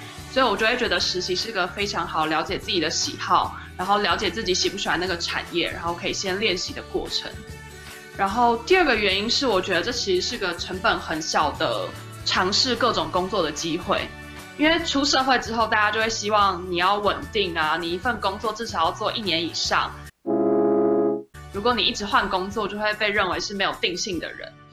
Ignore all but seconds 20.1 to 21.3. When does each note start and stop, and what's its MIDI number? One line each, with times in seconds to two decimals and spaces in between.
20.27 21.16 48
20.27 21.16 56
20.27 21.16 61
20.27 21.16 64
20.27 21.16 65
20.27 21.16 68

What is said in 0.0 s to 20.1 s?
所以我就会觉得实习是个非常好了解自己的喜好。然后了解自己喜不喜欢那个产业，然后可以先练习的过程。然后第二个原因是，我觉得这其实是个成本很小的尝试各种工作的机会。因为出社会之后，大家就会希望你要稳定啊，你一份工作至少要做一年以上。